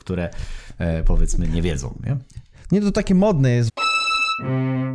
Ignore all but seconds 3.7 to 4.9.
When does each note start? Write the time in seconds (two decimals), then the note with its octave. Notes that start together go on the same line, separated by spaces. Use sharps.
3.80 E6
4.43 C3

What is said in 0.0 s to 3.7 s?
które e, powiedzmy nie wiedzą. Nie? Nie, to takie modne jest